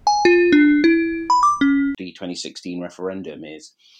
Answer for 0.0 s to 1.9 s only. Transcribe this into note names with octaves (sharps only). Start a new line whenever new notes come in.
G#5
F4
D4
E4
B5
D6
C#4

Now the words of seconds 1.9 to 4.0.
the 2016 referendum is